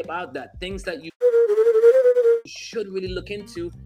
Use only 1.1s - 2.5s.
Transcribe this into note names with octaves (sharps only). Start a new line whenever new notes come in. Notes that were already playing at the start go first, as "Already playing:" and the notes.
B4
A#4
G#4
A4
A#4
A4
A#4
C5
B4
B4
A#4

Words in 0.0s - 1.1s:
about that things that you